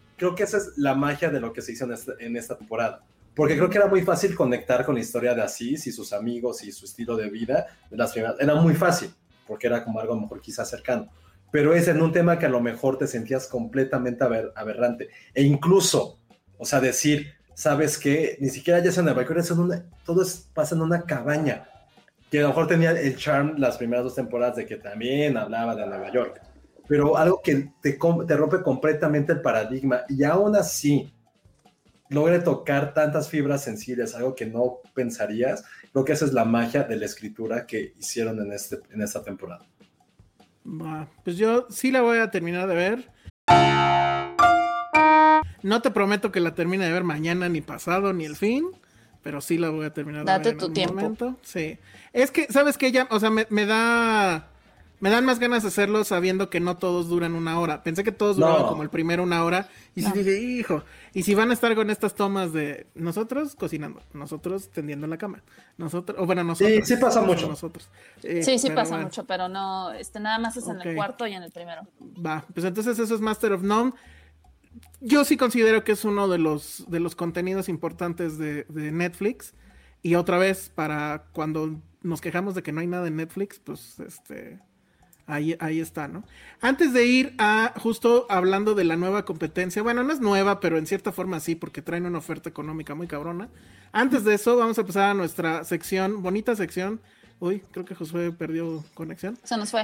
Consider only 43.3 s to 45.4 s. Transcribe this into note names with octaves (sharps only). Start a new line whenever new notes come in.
C#2 A5
F5 D6
D#4 D7